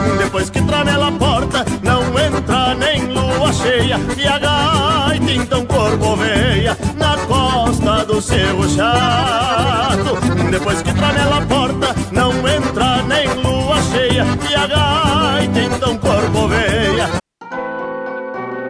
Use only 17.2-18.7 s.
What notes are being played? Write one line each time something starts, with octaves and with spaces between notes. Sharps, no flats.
A#4
E3 A3 C4 B4
F#4
F#4
B2 G3 C4 F#4
F#4